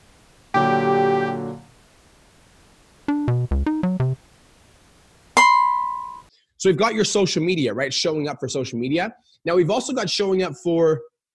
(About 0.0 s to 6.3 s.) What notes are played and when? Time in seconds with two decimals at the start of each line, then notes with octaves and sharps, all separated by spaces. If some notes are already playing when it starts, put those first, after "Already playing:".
0.54 A#2 D3 F#3 G4
3.08 D4
3.28 B2
3.51 C#2
3.66 D#4
3.83 F#3
4.00 C3
5.37 B5 C6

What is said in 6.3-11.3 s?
So we've got your social media right showing up for social media. Now we've also got showing up for